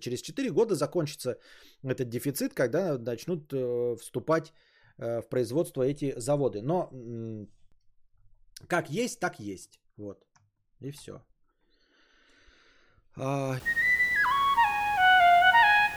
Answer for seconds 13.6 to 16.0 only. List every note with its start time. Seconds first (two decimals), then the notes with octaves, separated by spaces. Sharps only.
13.66 A#6
13.76 A#6
13.82 B6
13.98 B6
14.16 G#6
14.25 B5
14.31 C#6
14.56 A#5
14.64 G#5
14.97 F#5
15.20 F5
15.42 F#5
15.53 A#5
15.63 G#5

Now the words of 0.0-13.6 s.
Через 4 года закончится этот дефицит, когда начнут э, вступать э, в производство эти заводы. Но как есть, так есть. Вот. И все. А,